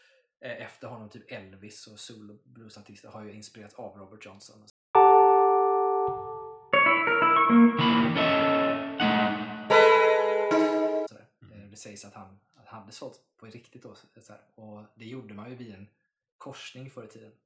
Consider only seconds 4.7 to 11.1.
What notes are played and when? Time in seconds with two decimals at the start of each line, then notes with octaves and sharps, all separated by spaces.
4.95 G4 A4 F#5 A5 A#5 D6
6.73 C#5
6.86 E4
7.07 A#4
7.22 E4
7.36 C#6
7.50 A#3
7.79 D#3 E3 A#3 B5
8.16 C#4 A4 D#5 E5
9.00 G#3 A3 D#4 F#5
9.70 G#3 A4 B4
10.51 D#4